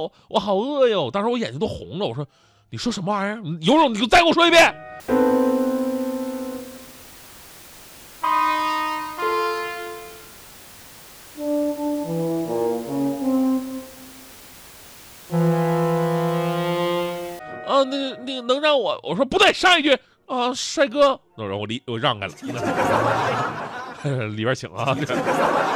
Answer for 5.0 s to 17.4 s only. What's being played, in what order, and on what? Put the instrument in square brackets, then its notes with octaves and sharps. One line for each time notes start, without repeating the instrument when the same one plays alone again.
[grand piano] B3 C4 D#4 A4 B4
[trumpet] D#4 [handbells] B5 C6 D#6
[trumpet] F4 [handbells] A4 C6
[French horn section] D4
D4
E3
A#2
C#3
C4
[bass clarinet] E3 [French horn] F3